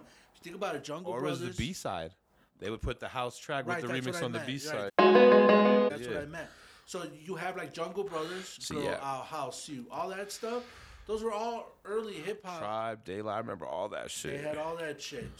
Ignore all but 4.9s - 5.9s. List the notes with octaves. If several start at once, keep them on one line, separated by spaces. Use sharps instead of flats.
G#3 F#4
B3
G#3
G#3
B3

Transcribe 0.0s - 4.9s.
If you think about it, Jungle Brothers. or was the B side? They would put the house track right, with the remix on the. B Right, side.